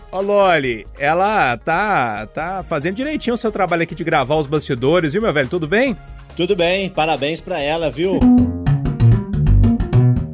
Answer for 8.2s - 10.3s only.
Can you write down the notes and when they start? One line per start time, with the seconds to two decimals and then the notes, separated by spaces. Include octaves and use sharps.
8.21 B3
8.38 F2
8.66 C#3
8.85 A#3
9.00 A#2
9.11 G3
9.33 D2
9.46 G1
9.63 A#3
9.80 F4
9.93 B2
10.16 D#2